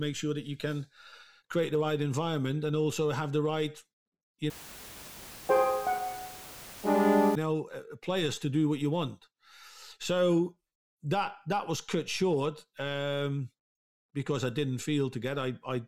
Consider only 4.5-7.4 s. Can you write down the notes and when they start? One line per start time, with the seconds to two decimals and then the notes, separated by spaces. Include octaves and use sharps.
5.49 G#4 C5 G5
5.87 F#5
6.83 G3 G#3 D4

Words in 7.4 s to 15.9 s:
know, uh, players to do what you want. So that that was cut short um, because I didn't feel to get. I, I